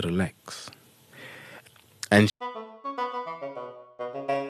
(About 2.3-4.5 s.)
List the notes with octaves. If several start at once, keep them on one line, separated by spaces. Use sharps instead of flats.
B3
A3
C#4
B3
B3
E3
C#3
B2
B2
C#3
C#3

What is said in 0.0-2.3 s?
relax. And